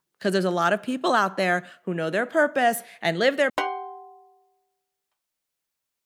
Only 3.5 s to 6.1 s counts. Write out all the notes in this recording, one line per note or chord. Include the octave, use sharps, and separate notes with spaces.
G4 F#5 C6